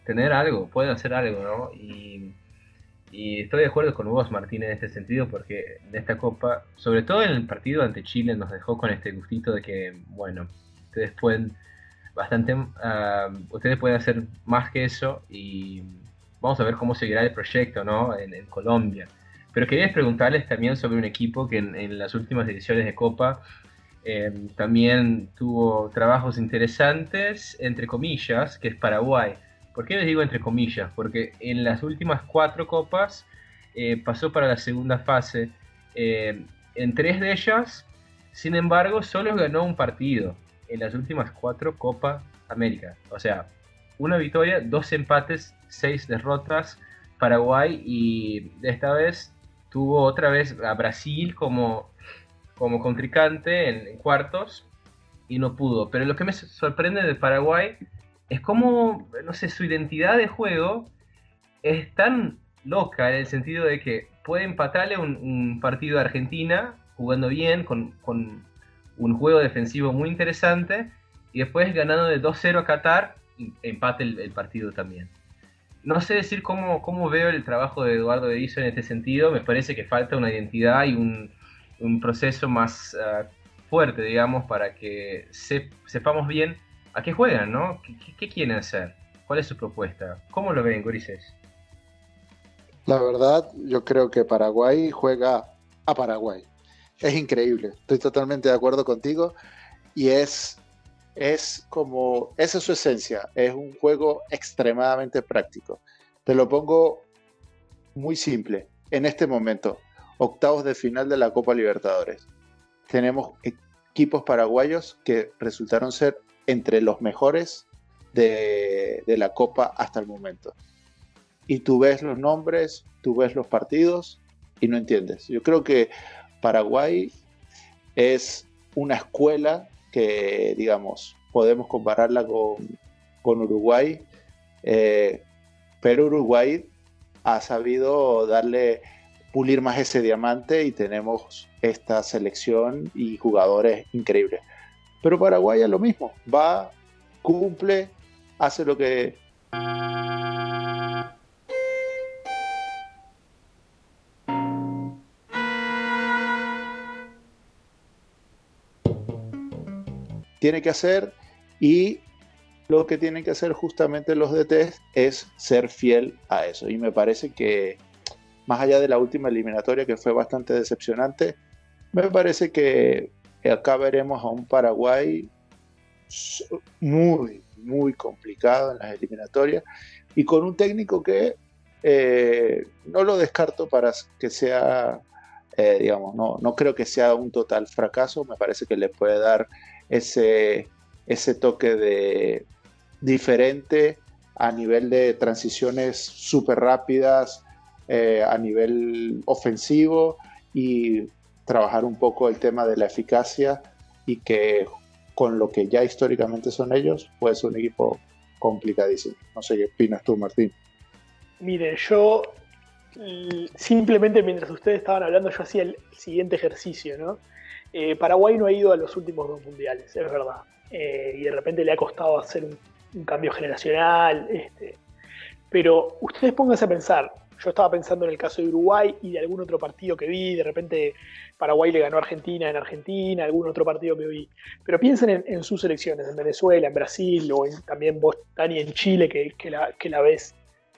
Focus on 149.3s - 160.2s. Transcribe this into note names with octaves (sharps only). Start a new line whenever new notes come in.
B2 F4 F5 G#5 D6 G6
C5
G5
B1 C#4 F5 A#5
A#3 B4
G#2
A2
C#4
D#1
G3
C2
G#1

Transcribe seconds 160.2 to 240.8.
tiene que hacer y lo que tienen que hacer justamente los DT es ser fiel a eso. Y me parece que más allá de la última eliminatoria que fue bastante decepcionante, me parece que acá veremos a un Paraguay muy, muy complicado en las eliminatorias y con un técnico que eh, no lo descarto para que sea eh, digamos, no, no creo que sea un total fracaso, me parece que le puede dar ese, ese toque de diferente a nivel de transiciones súper rápidas, eh, a nivel ofensivo y trabajar un poco el tema de la eficacia y que con lo que ya históricamente son ellos, puede ser un equipo complicadísimo. No sé qué opinas tú, Martín. Mire, yo simplemente mientras ustedes estaban hablando yo hacía el siguiente ejercicio, ¿no? Eh, Paraguay no ha ido a los últimos dos mundiales, es verdad. Eh, y de repente le ha costado hacer un, cambio generacional. Este, pero ustedes pónganse a pensar, yo estaba pensando en el caso de Uruguay y de algún otro partido que vi, de repente Paraguay le ganó a Argentina en Argentina, algún otro partido que vi. Pero piensen en, sus selecciones, en Venezuela, en Brasil o también vos, Dani, en Chile, que, la, que la ves